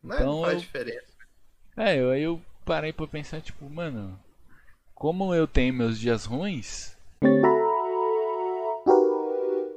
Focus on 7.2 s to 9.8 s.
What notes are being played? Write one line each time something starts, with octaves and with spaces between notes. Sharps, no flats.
D3 A3 C4 G4 C#5 A6
F#4 A4 E5 F#5 A#5 B5
D#4 F#4 G4 A#4 B4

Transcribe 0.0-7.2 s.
Mas então, não faz eu, diferença. É, eu, aí eu parei pra pensar, tipo, mano, como eu tenho meus dias ruins,